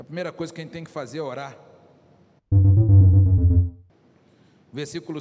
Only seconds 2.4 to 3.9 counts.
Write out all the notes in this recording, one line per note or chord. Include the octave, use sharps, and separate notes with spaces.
G2
G2
A2
G2
F#2
G2
F#2
F2
F2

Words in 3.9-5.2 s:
Versículo